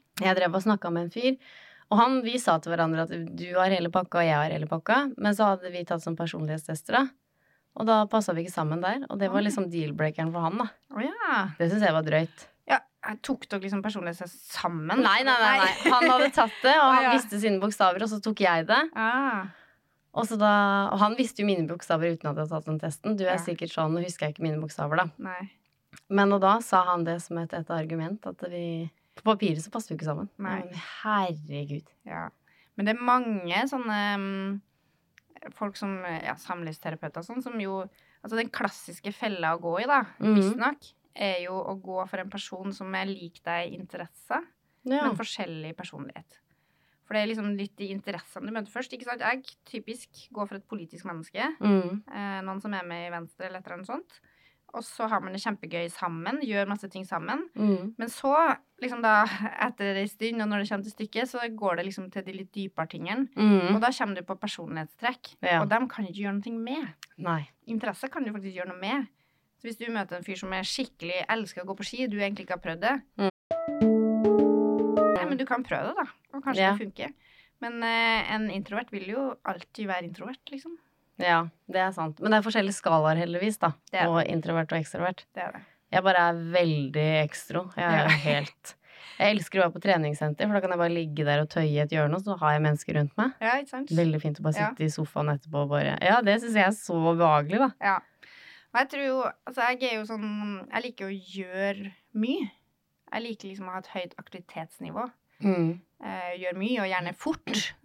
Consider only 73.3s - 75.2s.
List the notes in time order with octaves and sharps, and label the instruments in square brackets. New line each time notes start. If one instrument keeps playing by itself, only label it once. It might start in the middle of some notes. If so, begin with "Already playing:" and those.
[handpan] E5
D4
A3
G#4
D4
A4
D#5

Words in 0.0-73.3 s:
Jeg drev og snakka med en fyr, og han, vi sa til hverandre at du har hele pakka, og jeg har hele pakka. Men så hadde vi tatt som personlighetstester, da. Og da passa vi ikke sammen der. Og det var liksom deal-breakeren for han, da. Oh, ja. Det syns jeg var drøyt. ja. jeg Tok dere liksom personlighetstest sammen? Nei, nei, nei. nei. Han hadde tatt det, og han visste sine bokstaver, og så tok jeg det. Ah. Og, så da, og han visste jo mine bokstaver uten at jeg hadde tatt den testen. Du er Ja. sikkert sånn, nå husker jeg ikke mine bokstaver, da. Nei. Men og da sa han det som et, et argument, at vi På papiret så passer vi ikke sammen. Nei. Men herregud. Ja. Men det er mange sånne um, folk som ja, samlivsterapeuter og sånn, som jo Altså den klassiske fella å gå i, da, Mhm. visstnok, er jo å gå for en person som er lik deg i interesse, Ja. men forskjellig personlighet. For det er liksom litt de interessene du møter først. ikke sant? Jeg typisk går for et politisk menneske. Mm. Eh, noen som er med i Venstre eller et eller annet sånt. Og så har man det kjempegøy sammen, gjør masse ting sammen. Mm. Men så, liksom da, etter ei stund, og når det kommer til stykket, så går det liksom til de litt dypere tingene. Mm. Og da kommer du på personlighetstrekk. Ja. Og dem kan du ikke gjøre noe med. Nei. Interesse kan du faktisk gjøre noe med. Så hvis du møter en fyr som er skikkelig elsker å gå på ski, du egentlig ikke har prøvd det, Mm.